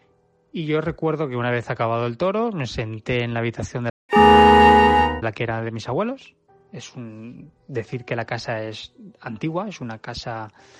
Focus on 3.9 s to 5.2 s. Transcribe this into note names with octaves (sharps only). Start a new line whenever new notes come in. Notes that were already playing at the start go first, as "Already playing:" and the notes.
D#2 A3 B3 G#4 G#5 A#5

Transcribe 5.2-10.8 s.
la que era de mis abuelos. Es un decir que la casa es antigua, es una casa